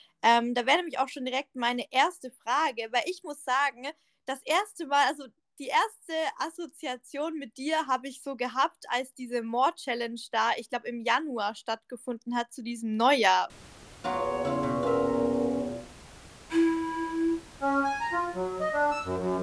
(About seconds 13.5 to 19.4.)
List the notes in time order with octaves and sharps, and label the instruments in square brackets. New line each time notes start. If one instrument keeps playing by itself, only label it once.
[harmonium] E2 A#2 [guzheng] F#3 B3 F4 [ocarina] C#5
[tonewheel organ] C#3 [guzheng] E4 F4
[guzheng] B2
[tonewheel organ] B3 C#4 [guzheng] F4 E5 [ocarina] A#4
[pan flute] E4
[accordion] C#4
G#5
A#5
F4
F#3
D#5
D4
E6
F#2
F#2